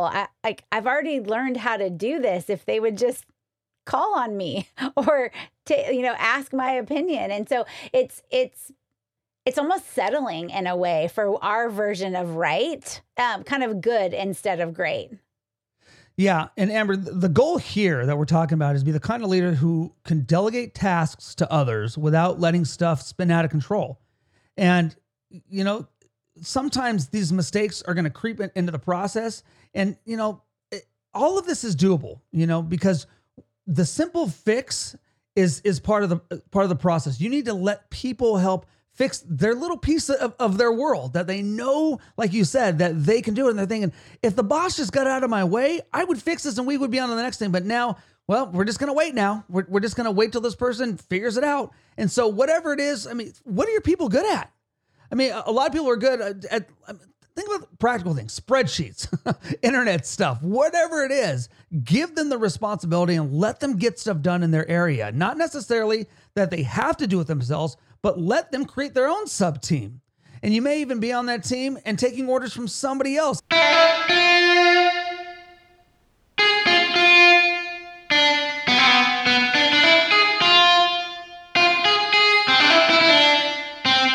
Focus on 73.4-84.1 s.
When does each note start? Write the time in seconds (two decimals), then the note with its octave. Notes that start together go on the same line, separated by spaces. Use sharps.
73.52 E4
73.62 D4
73.72 E4
74.09 F4
76.39 G#4
76.67 F4
76.96 F4
78.11 D4
78.68 B3
78.78 C4
78.87 B3
79.26 B3
79.55 D4
79.73 D4
79.84 E4
80.12 G#4
80.42 F4
81.56 F4
81.85 G#4
82.14 G#4
82.48 C4
82.60 D4
82.70 E4
82.90 E4
83.01 E4
83.09 D4
83.86 C4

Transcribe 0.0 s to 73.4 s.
I, like I've already learned how to do this. If they would just call on me or to, you know ask my opinion, and so it's it's it's almost settling in a way for our version of right, um, kind of good instead of great. Yeah. And Amber, the goal here that we're talking about is be the kind of leader who can delegate tasks to others without letting stuff spin out of control. And, you know, sometimes these mistakes are going to creep into the process. And, you know, it, all of this is doable, you know, because the simple fix is is part of the part of the process. You need to let people help fix their little piece of, of their world that they know, like you said, that they can do it. And they're thinking, if the boss just got out of my way, I would fix this and we would be on to the next thing. But now, well, we're just going to wait now. We're, we're just going to wait till this person figures it out. And so, whatever it is, I mean, what are your people good at? I mean, a lot of people are good at, at think about practical things, spreadsheets, internet stuff, whatever it is. Give them the responsibility and let them get stuff done in their area. Not necessarily that they have to do it themselves, but let them create their own sub team. And you may even be on that team and taking orders from somebody else.